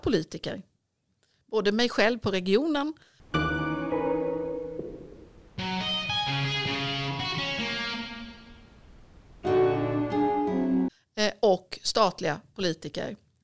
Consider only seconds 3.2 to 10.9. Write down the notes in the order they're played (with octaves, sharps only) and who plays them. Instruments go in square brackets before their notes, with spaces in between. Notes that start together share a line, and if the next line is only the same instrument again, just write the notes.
[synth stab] D#2 D6 F#6 [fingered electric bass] E3 [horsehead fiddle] C#4 D#4
[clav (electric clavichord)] A#4 B4 G#5
[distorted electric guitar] F#3
D#5
G#5
C#3
G#4
C#3
F#4
C#4
A#3
[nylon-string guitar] A#2 D3 D#4 [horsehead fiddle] F#4
[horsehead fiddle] D4
[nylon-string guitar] F4 G#4
[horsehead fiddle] F#3 C4 [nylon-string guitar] E4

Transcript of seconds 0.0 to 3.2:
politiker både mig själv på regionen